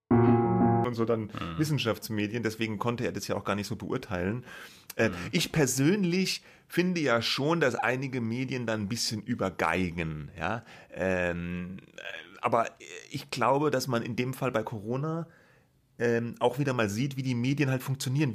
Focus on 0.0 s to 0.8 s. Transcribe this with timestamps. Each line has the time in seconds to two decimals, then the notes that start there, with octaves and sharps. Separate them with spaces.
0.11 A#2 F#4
0.27 A#2
0.44 F#3
0.61 A#2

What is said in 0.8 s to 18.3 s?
und so dann mhm. Wissenschaftsmedien, deswegen konnte er das ja auch gar nicht so beurteilen. Äh, mhm. Ich persönlich finde ja schon, dass einige Medien dann ein bisschen übergeigen, ja. Ähm, äh, aber ich glaube, dass man in dem Fall bei Corona ähm, auch wieder mal sieht, wie die Medien halt funktionieren.